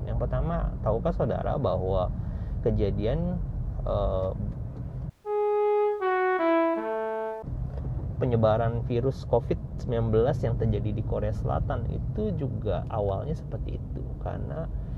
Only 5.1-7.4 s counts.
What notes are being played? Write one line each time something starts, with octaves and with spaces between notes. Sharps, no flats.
G#4
F#4
E4
A3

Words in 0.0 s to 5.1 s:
Yang pertama, tahukah saudara bahwa kejadian uh,